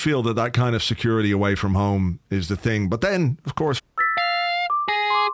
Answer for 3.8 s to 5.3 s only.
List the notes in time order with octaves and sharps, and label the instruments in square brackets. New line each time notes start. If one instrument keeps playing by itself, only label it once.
[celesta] E6 A6 B6
[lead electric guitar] F5
[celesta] D6
[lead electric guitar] G#4 [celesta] A#6
[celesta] C6 D6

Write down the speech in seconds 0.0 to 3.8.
feel that that kind of security away from home is the thing. But then, of course,